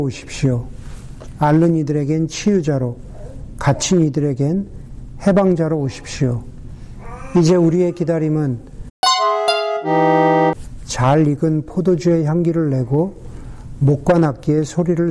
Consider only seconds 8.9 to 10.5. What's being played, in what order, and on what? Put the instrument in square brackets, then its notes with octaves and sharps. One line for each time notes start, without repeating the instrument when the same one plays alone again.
[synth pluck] F#5 C6
[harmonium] G#4 E5
[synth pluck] F5
[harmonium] E3 D#4 G4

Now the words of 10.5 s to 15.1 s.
잘 익은 포도주의 향기를 내고 목과 낙기의 소리를